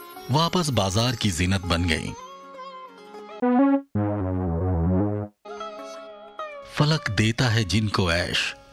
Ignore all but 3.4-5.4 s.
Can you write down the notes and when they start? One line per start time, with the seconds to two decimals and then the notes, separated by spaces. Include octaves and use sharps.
3.42 B3
3.59 C#4
3.95 G#2
4.20 F#2
4.47 E2
4.60 F#2
4.74 E2
4.86 F#2
5.00 G#2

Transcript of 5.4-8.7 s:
फलक देता है जिनको ऐश,